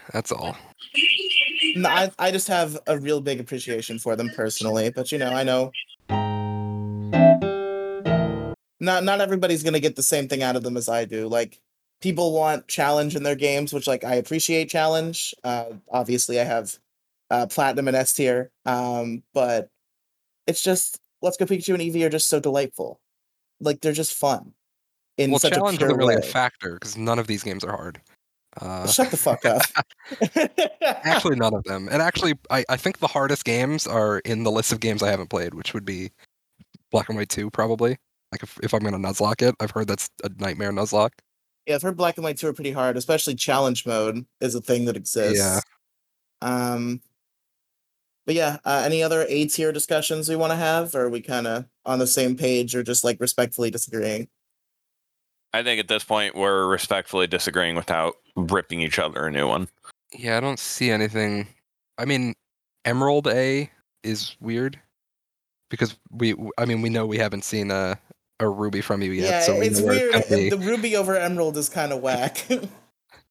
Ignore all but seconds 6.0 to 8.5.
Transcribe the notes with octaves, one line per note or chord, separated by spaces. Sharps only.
G#2 G5 A#5
E3 C4 D4 C5 E5
G3
D2 A2 E3 A#4 D#5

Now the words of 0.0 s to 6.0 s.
That's all. No, I, I just have a real big appreciation for them personally, but you know, I know